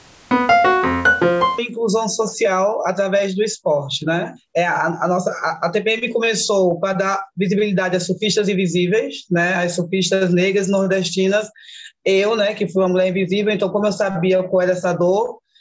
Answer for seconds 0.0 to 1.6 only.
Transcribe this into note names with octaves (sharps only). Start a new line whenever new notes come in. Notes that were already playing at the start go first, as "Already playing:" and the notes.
B3
F5
F#4
F2
F#6
F3
C6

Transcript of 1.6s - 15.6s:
e inclusão social através do esporte, né? É a, a nossa a, a, TPM começou para dar visibilidade a surfistas invisíveis, né? As surfistas negras nordestinas. Eu, né, que fui uma mulher invisível, então como eu sabia qual era essa dor,